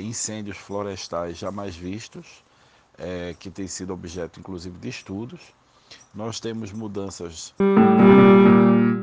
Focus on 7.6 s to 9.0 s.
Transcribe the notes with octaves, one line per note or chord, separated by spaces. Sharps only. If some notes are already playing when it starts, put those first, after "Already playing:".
Already playing: G3
A2
A#2 G3
C3
A#2
A#2